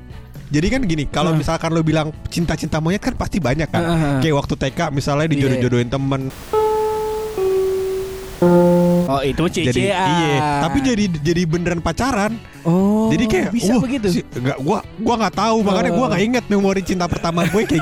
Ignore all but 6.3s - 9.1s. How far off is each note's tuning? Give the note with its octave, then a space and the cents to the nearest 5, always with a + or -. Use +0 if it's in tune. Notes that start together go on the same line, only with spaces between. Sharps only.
A4 -30
F#4 +45
F3 +5